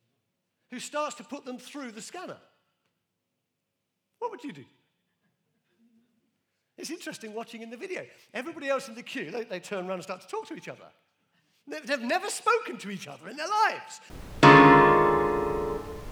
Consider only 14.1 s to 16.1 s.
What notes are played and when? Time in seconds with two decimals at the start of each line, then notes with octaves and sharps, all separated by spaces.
14.43 D3 D#3 G#3 C#4 F4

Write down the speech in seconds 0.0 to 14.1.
who starts to put them through the scanner. What would you do? It's interesting watching in the video. Everybody else in the queue, they, they turn around and start to talk to each other. They've never spoken to each other in their lives.